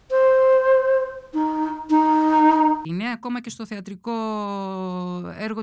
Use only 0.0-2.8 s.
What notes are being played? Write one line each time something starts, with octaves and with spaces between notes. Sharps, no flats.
C5
D#4
D#4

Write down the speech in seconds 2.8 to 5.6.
είναι. Ακόμα και στο θεατρικό έργο